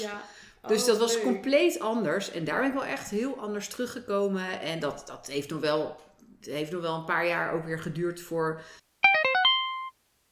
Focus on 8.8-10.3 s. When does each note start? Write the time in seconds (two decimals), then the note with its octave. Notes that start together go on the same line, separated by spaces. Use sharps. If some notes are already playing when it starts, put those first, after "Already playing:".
9.04 G5
9.14 D#5
9.25 C5
9.35 F#5
9.45 C6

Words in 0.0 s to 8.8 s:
ja. Dus Oh, dat was leuk. compleet anders. En daar ben ik wel echt heel anders teruggekomen. En dat, dat heeft, nog wel, het heeft nog wel een paar jaar ook weer geduurd voor